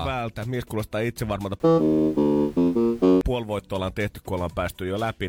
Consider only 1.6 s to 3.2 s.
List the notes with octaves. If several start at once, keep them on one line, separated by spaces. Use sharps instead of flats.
E3
D#2
D2
F2
A#2
F#2